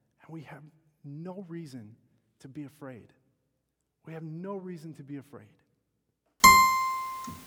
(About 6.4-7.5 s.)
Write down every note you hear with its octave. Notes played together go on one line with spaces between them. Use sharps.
C6